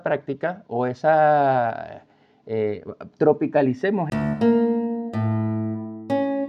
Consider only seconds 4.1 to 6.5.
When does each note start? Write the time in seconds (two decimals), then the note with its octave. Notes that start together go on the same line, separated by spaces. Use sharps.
4.12 D2
4.41 A#3
5.13 A2
6.10 C#4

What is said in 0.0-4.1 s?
práctica o esa, eh, tropicalicemos